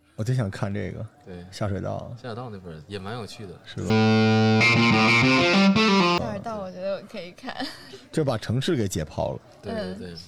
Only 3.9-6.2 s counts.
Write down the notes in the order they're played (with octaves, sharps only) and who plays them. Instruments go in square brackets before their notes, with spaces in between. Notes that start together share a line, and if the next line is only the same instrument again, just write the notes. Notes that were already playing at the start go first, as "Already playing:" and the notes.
Already playing: [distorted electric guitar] A2
A#2
A#2
A2
A#2
C3
F3
G3
A3
G3
F3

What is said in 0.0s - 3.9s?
我最想看这个对。下水道，下水道那本也蛮有趣的，是吧？